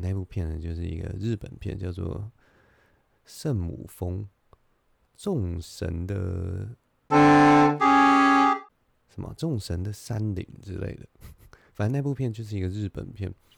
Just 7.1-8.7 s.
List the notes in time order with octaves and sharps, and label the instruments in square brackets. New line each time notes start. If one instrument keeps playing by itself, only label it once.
[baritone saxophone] D3 [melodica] C4 A4
[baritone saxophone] C#4 [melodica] G4 G#4